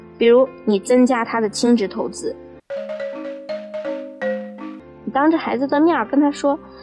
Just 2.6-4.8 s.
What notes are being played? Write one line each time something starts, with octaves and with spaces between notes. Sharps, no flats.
C#5
G#3 D#5
D#5
C#5
C4 D#4
C#5
G#3 D#5
D#5
C4 D#4 C#5
G#3 C5
C4 D#4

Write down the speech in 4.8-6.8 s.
你当着孩子的面跟他说